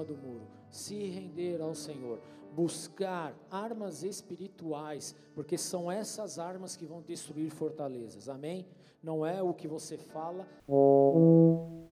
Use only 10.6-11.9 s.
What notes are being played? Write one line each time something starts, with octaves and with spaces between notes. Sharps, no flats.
C#3
E3